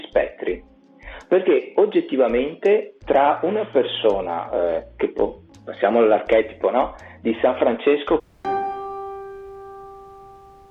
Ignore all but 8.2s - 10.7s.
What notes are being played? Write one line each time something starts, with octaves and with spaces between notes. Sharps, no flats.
G4 G5